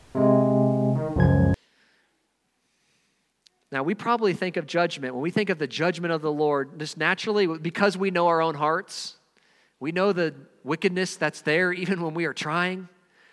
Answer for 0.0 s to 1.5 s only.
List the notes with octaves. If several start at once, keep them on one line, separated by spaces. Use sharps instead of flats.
C3 G#3
D#3
C#2 F#2 F3 G#6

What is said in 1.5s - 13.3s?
Now, we probably think of judgment, when we think of the judgment of the Lord, just naturally, because we know our own hearts, we know the wickedness that's there even when we are trying,